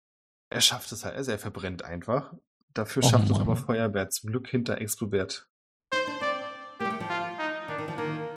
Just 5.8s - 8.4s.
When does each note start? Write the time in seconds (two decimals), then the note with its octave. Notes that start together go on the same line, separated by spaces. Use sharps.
5.92 D#4 C5
6.07 D4
6.21 C4 D5
6.80 A#3 G4
6.85 G3
6.90 A3
7.00 F3
7.09 F4
7.39 D#4
7.68 D#3 D4
7.78 D#3
7.88 F3
7.97 D#3 A#3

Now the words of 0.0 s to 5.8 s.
Er schafft es halt. Also er verbrennt einfach. Dafür Oh schafft es Mann. aber Feuerbert zum Glück hinter Explobert.